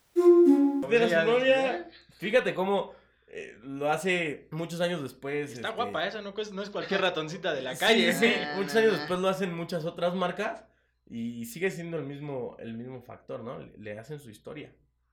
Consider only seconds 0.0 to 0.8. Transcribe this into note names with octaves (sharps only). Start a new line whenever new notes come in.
F4
C#4